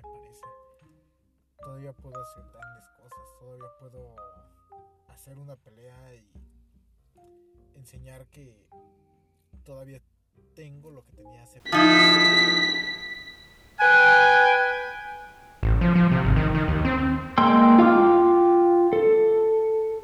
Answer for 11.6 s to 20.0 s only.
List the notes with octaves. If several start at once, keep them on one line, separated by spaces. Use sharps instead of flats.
F3 D#4 E4 B6
B4 G5 G#5 F#6
A1
F3
F3
C3
G#1
D#3
D#3
D#2
C4
G#3 A#3 G5 C6 E6
F4 F5 G5 D6 F6
A4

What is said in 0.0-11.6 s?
parece todavía puedo hacer grandes cosas, todavía puedo hacer una pelea y enseñar que todavía tengo lo que tenía hace